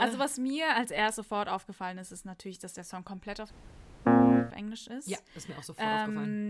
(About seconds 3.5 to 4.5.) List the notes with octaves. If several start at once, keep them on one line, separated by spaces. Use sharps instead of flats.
A#2 C4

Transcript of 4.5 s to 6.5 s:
Englisch ist. ja, das ist mir auch sofort aufgefallen.